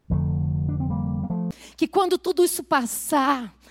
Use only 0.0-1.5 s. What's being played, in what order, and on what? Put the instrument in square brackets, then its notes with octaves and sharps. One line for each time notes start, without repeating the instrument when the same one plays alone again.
[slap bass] F1 F2 D3 F3 A3
D4
C4
G3 A#3
A#3
F3 A3